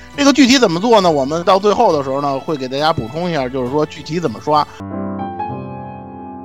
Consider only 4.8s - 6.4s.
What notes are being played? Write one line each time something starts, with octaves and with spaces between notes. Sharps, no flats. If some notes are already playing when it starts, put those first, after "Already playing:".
Already playing: G2
G3 C4 E4
F2 G5
G#5
C3 G3 C4